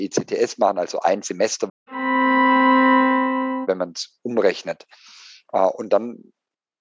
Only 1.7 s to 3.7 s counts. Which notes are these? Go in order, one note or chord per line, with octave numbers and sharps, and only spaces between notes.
C4 B5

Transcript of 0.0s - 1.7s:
ECTS machen, also ein Semester,